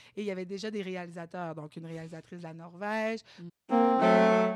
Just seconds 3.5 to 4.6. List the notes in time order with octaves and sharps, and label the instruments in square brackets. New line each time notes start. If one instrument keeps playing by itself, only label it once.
[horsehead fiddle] A#3 [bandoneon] C4
[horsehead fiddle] F#3 [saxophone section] A3